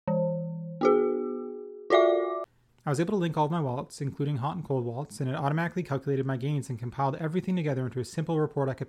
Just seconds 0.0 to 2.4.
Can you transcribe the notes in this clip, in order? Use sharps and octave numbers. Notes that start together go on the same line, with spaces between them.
E3
B3 F#4 G#4
F4 F#4 D5 E5 D6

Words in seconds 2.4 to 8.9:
I was able to link all of my wallets, including hot and cold wallets, and it automatically calculated my gains and compiled everything together into a simple report I could